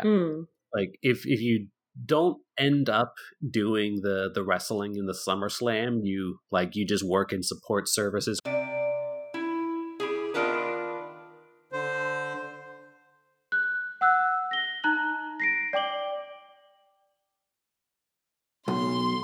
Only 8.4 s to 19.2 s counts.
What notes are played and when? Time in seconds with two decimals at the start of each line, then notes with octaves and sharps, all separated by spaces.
8.45 C3 D5
9.34 E4
10.00 E4 G4 G#4
10.34 D#3 B3 D4 F4 A#4 B4
11.72 D3 C5
13.52 F#6
14.01 F#5 E6 F#6
14.51 A#6 G7
14.84 D#4 A#5 F#6 F#7
15.40 A#6 C7 D7
15.73 D5 G5 D6 F#7 G7
18.68 B1 C6